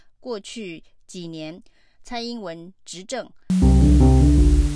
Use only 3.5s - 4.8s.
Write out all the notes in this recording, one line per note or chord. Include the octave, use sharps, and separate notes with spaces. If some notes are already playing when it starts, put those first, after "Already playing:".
Already playing: F#3
C2 C3
D3
C2
C3
C2
D3
G1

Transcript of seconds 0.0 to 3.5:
过去几年蔡英文执政